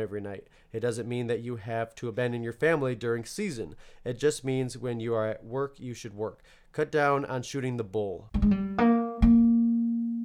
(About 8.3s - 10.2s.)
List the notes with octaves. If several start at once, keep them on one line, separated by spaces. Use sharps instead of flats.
G3
G#3
G3
A#3
A#3